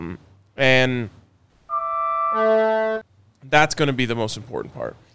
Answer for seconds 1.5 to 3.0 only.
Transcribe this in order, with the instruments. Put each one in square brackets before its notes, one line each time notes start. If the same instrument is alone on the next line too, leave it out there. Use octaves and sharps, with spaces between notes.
[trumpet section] E5 D6
[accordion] A3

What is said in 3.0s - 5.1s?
that's going to be the most important part.